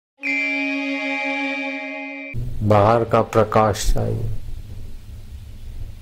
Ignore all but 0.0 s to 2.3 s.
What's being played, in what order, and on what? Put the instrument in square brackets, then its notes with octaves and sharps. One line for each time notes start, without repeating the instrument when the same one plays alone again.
[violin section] C#4 D#5 [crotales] C7 D7 D#7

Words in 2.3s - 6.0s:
बाहर का प्रकाश चाहिए।